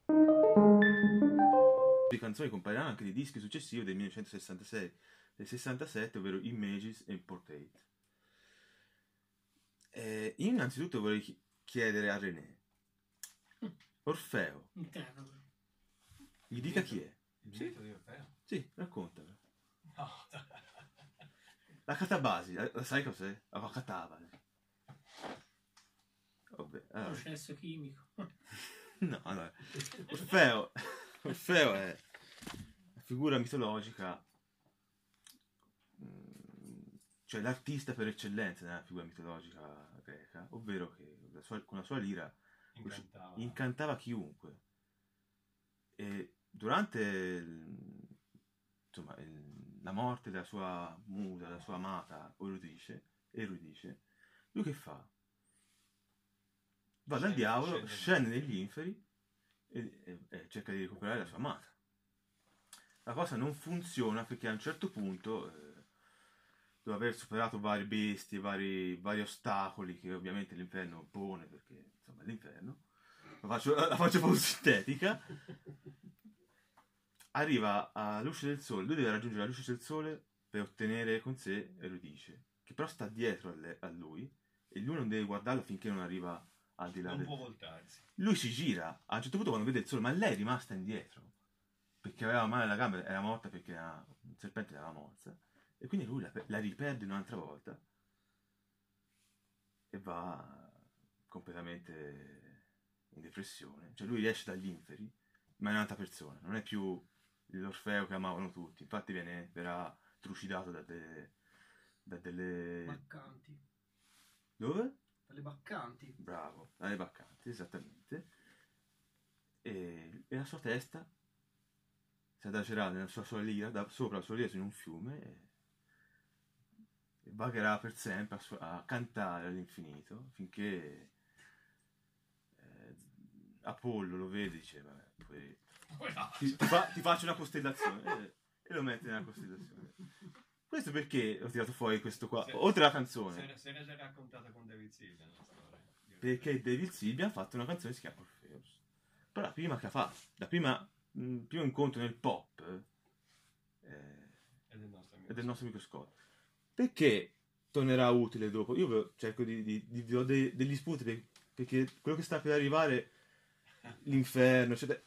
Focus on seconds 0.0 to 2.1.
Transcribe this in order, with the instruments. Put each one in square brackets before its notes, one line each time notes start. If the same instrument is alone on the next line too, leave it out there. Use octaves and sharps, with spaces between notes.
[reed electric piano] D#4
D#5
A4
G#3
A6
G#3
D4
G5
C5
C5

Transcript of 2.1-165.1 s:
di canzoni compariranno anche nei dischi successivi del 1966 del 67, ovvero Images e Portrait. E io innanzitutto vorrei chi- chiedere a René, Orfeo, Interno. gli dica chi è. Il mito di Orfeo. Sì, raccontalo. No, La catabasi, la, la sai cos'è? La catabasi. Vabbè, allora. Processo chimico. No, allora, Orfeo, Orfeo è una figura mitologica, mm, cioè l'artista per eccellenza nella figura mitologica greca, ovvero che la sua- con la sua lira incantava. incantava chiunque. E durante il- insomma, il- la morte della sua musa, della sua amata Eurydice, Eurydice, lui che fa? Va dal diavolo, scende negli inferi e, e- e cerca di recuperare la sua amata. La cosa non funziona perché a un certo punto, eh, dopo aver superato varie bestie, vari, vari ostacoli che ovviamente l'inferno pone, perché insomma è l'inferno, la faccio, la faccio proprio sintetica, arriva alla luce del sole, lui deve raggiungere la luce del sole per ottenere con sé Eurydice, che però sta dietro a, a lui e lui non deve guardarla finché non arriva al di là Non del... può voltarsi. Lui si gira, a un certo punto quando vede il sole, ma lei è rimasta indietro, perché aveva male alla gamba, era morta perché era- un serpente l'aveva morsa, e quindi lui la, la riperde un'altra volta e va completamente in depressione. Cioè lui riesce dagli inferi, ma è un'altra persona, non è più l'Orfeo che amavano tutti, infatti viene, verrà trucidato da delle... Da delle... Baccanti. Dove? Dalle baccanti. Bravo, dalle baccanti, esattamente. E, e la sua testa si adagerà nella sua, sua lira, da, sopra la sua lira in un fiume e, e vagherà per sempre a, su- a cantare all'infinito finché eh, Apollo lo vede e dice, vabbè, poi ti, ti fa- ti faccio una costellazione e, e lo mette nella costellazione. Questo perché ho tirato fuori questo qua, Sì. oltre alla canzone. Se se era già raccontata con David Silvia la storia. perché David Silvia ha fatto una canzone che si chiama Orpheus. Però la prima che ha fatto, la prima, mh, primo incontro nel pop eh, È del nostro amico. è del nostro amico Scott. Perché tornerà utile dopo? Io cerco di, di, di- vi do dei- degli spunti per- perché quello che sta per arrivare, l'inferno, eccetera,